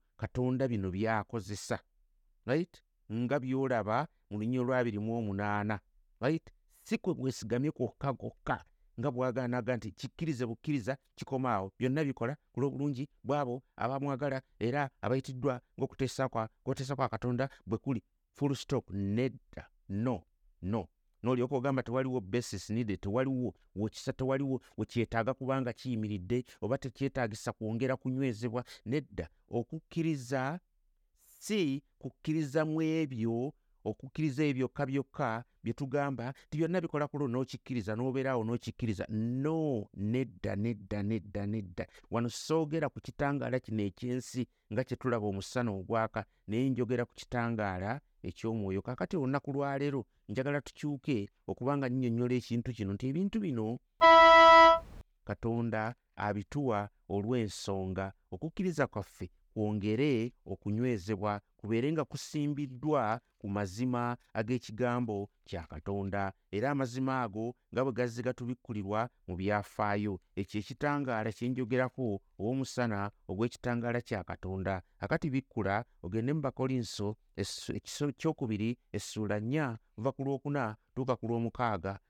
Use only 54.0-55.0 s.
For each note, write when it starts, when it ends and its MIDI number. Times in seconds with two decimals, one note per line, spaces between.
54.03 54.70 76
54.03 54.70 83